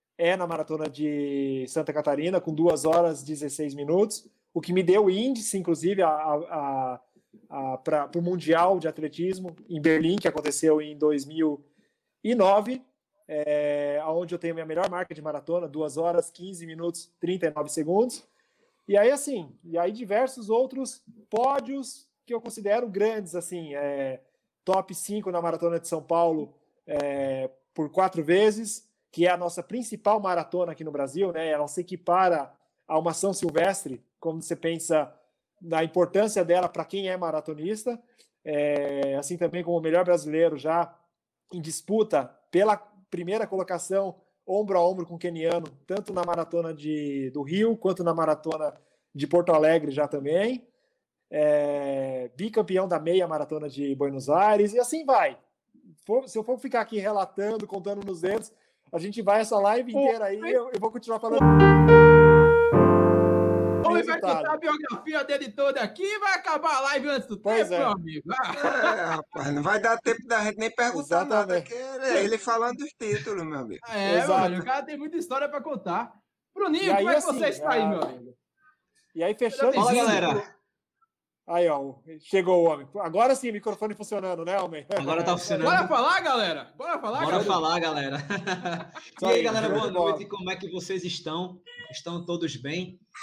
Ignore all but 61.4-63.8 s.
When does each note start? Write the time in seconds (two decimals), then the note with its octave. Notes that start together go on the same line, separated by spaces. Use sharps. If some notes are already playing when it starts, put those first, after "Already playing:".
Already playing: D#2 D3 G3 A#3
61.60 G4
61.88 A#4
62.72 G2 F3 A3 C4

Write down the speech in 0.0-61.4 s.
é na maratona de Santa Catarina, com 2 horas e 16 minutos, o que me deu índice, inclusive, a, para o Mundial de Atletismo em Berlim, que aconteceu em 2009, é, onde eu tenho minha melhor marca de maratona, 2 horas, 15 minutos, 39 segundos. E aí, assim, e aí diversos outros pódios que eu considero grandes, assim, é, top 5 na Maratona de São Paulo é, por quatro vezes, que é a nossa principal maratona aqui no Brasil, né? Ela se equipara a uma São Silvestre, como você pensa na importância dela para quem é maratonista, é, assim também como o melhor brasileiro já em disputa pela primeira colocação ombro a ombro com o keniano, tanto na maratona de, do Rio quanto na maratona de Porto Alegre já também é, bicampeão da meia maratona de Buenos Aires, e assim vai. se eu for ficar aqui relatando, contando nos dedos, a gente vai essa live inteira aí, eu, eu vou continuar falando.